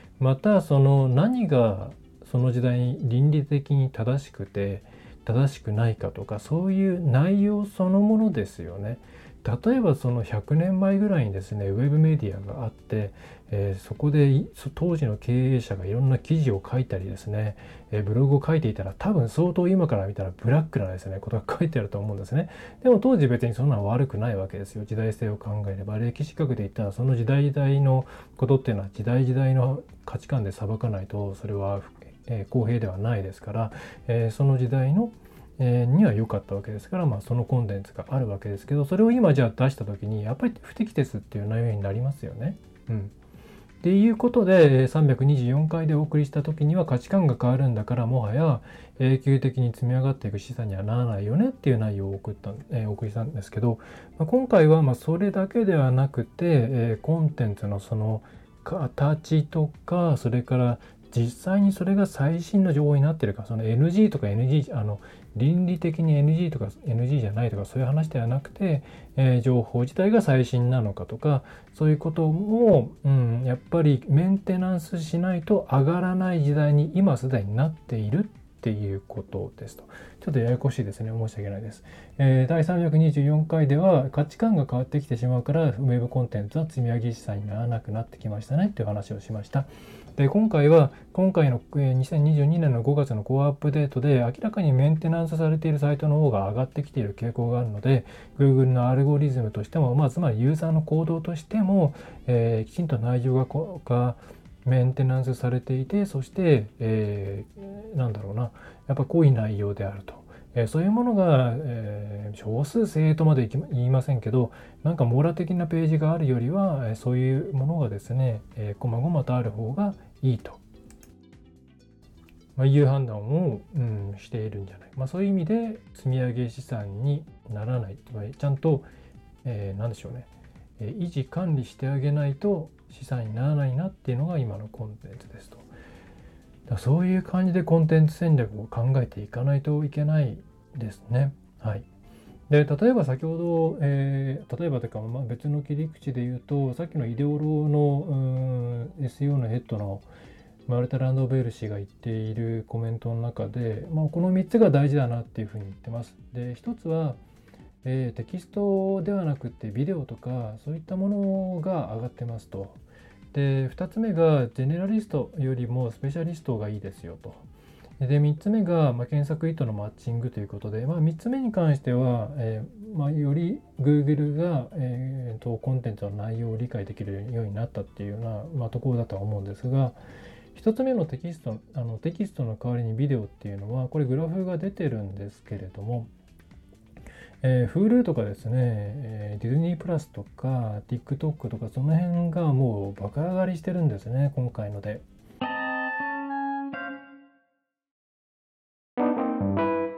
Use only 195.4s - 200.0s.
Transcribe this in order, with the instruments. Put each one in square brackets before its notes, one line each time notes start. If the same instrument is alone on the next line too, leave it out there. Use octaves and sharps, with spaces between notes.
[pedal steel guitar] C4 D#5 A#5 [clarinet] A5
[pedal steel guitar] C#4
[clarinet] G#5
[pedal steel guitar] C#4 F5 [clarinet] C5
[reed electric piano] B3 D4 D#4
A#3 C4 D#4
G2
E4 B4